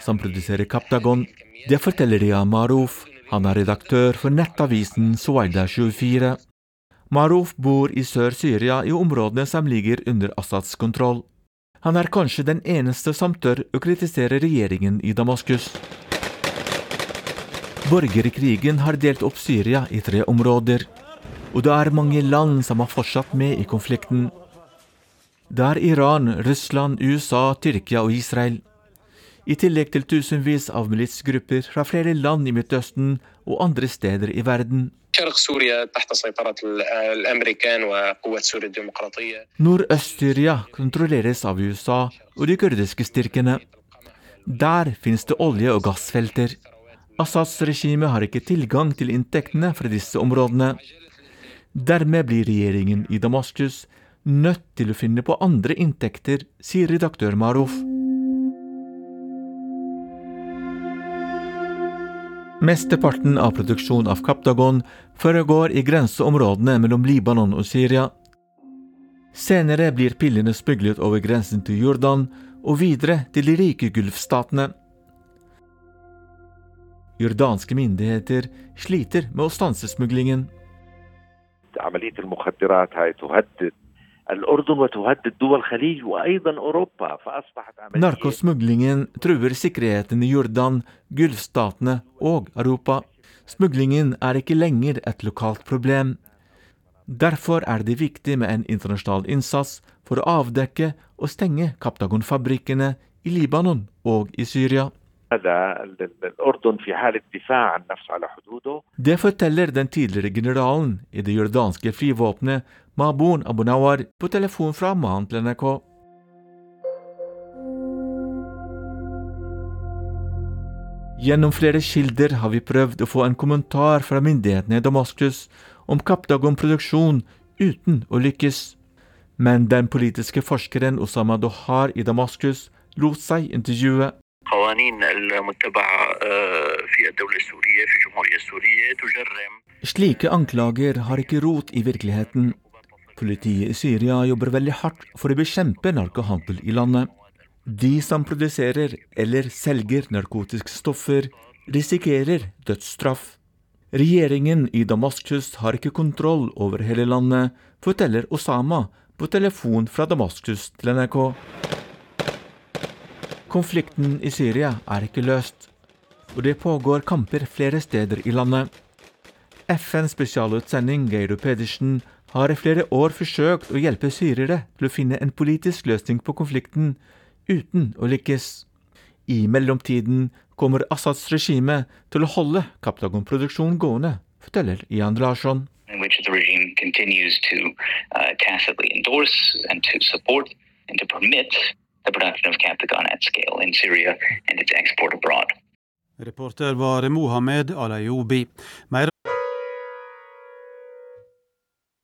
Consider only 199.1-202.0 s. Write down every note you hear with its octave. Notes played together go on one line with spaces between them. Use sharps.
A#4 B4 C#5 B5 D#6 F6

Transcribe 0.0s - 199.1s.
som produserer Kaptagon. Det forteller Ria Maruf. Han er redaktør for nettavisen Suwaida24. Maruf bor i Sør-Syria, i områdene som ligger under Assads kontroll. Han er kanskje den eneste som tør å kritisere regjeringen i Damaskus. Borgerkrigen har delt opp Syria i tre områder, og det er mange land som har fortsatt med i konflikten. Det er Iran, Russland, USA, Tyrkia og Israel. I tillegg til tusenvis av militsgrupper fra flere land i Midtøsten og andre steder i verden. Nordøst-Syria kontrolleres av USA og de kurdiske styrkene. Der finnes det olje- og gassfelter. Assads regime har ikke tilgang til inntektene fra disse områdene. Dermed blir regjeringen i Damaskus nødt til å finne på andre inntekter, sier redaktør Maruf. Mesteparten av produksjonen av Kaptagon foregår i grenseområdene mellom Libanon og Syria. Senere blir pillene smuglet over grensen til Jordan og videre til de rike gulfstatene. Jordanske myndigheter sliter med å stanse smuglingen. عملية المخدرات هاي تهدد الأردن وتهدد دول الخليج وأيضا أوروبا فأصبحت عملية Narkosmuglingen truer sikkerheten i Jordan, gulfstatene og Europa. Smuglingen er ikke lenger et lokalt problem. Derfor er det viktig med en internasjonal innsats for å avdekke og stenge Kaptagon-fabrikkene i Libanon og i Syria. هذا ال- ال- الأردن في حالة دفاع عن نفسه على حدوده Det forteller den tidligere generalen i det jordanske flyvåpenet Mabun Abunawar på telefon fra mannen til NRK. Gjennom flere kilder har vi prøvd å få en kommentar fra myndighetene i Damaskus om Kapdagon produksjon, uten å lykkes. Men den politiske forskeren Osama Dohar i Damaskus lot seg intervjue. Slike anklager har ikke rot i virkeligheten. Politiet i Syria jobber veldig hardt for å bekjempe narkohandel i landet. De som produserer eller selger narkotiske stoffer, risikerer dødsstraff. Regjeringen i Damaskus har ikke kontroll over hele landet, forteller Osama på telefon fra Damaskus til NRK. Konflikten i Syria er ikke løst, og det pågår kamper flere steder i landet. FNs spesialutsending Geiro Pedersen har i flere år forsøkt å hjelpe syrere til å finne en politisk løsning på konflikten, uten å lykkes. I mellomtiden kommer Assads regime til å holde Kaptagon-produksjonen gående, forteller Ian Larsson. Reporter var Mohammed Alayoubi. Mer